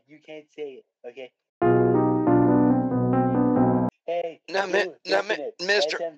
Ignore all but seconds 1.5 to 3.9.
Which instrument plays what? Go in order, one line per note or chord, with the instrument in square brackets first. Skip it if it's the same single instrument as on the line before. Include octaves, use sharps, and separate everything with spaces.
[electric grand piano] B1 B2 F4 G#4
D#4 G4
B1 B2 D4 F4
B3 D4
C4
B1 B2 B3
C4
B3 D4
B1 B2 C4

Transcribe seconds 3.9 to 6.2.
Hey. now, you, now, mi- listener, Mr.